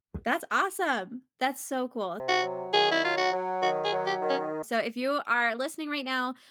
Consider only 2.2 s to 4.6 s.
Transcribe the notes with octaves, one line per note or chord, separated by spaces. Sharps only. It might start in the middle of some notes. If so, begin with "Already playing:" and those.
Already playing: C3
F#4
F#3
D#3 G#4
E4
F#3 F4
F#4
F#3
D#3 F#4
G#4
F#3
G4
D#3
C#4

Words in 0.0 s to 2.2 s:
That's awesome. That's so cool.